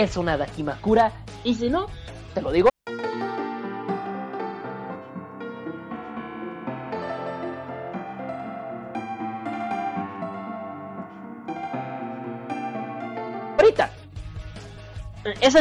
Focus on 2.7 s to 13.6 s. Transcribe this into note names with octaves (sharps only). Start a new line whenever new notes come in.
A#2 A#4
A#4
A4
A#2
G4
D4 G4
G3
C2 G4
G4
C4
G4
F3 A4
C3 A#4
G2 C5
G2
A#3 A#4
E3
D2
D2
F3
C3
F2 A4
D5
E5
C4
D5
F3 E5
C3 F5
C2 G5
C4 F5
E5
F5
A3
A#2
A2 G5
A2
D4 F5
G5
F5
G3 G5
G2
G2 E5
F5
A3
D3
C2
A#3
E3 G5
F5
G5
C3
A#2
A#2
D4 G5
A3
A#2 F5
A4
A#2
G4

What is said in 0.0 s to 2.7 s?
es una Dakimakura, y si no, te lo digo